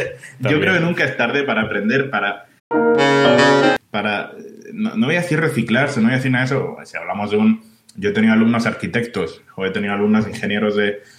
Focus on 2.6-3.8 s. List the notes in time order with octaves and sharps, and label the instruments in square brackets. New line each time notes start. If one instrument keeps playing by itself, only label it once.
[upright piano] A#3 D#4 A#4
[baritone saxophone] C#3
[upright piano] B2 D5 G7
[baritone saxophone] C#3
[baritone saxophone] C4 [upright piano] D#4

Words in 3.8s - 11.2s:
para no, no voy a decir reciclarse, no voy a decir nada de eso. Si hablamos de un... Yo he tenido alumnos arquitectos o he tenido alumnos ingenieros de,